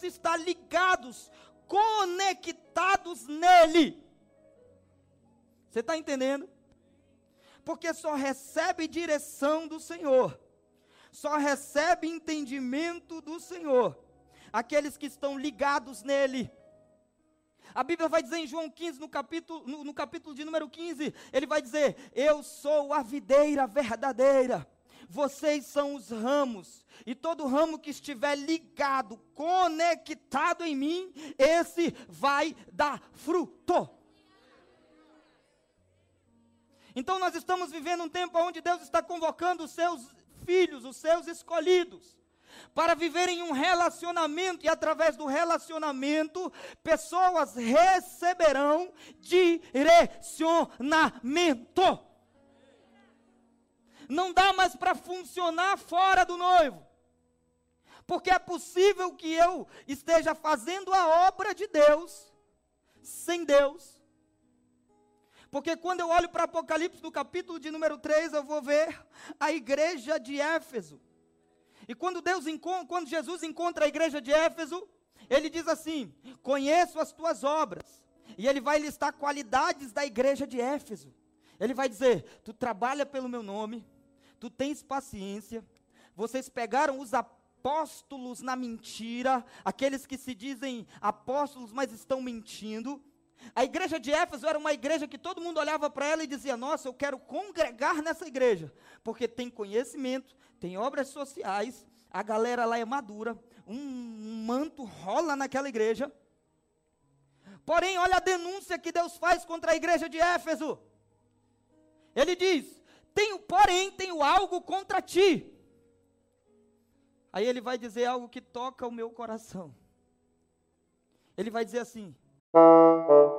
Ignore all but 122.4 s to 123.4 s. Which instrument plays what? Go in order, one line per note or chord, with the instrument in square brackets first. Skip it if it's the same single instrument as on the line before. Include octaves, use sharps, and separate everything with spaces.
[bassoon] E3
D3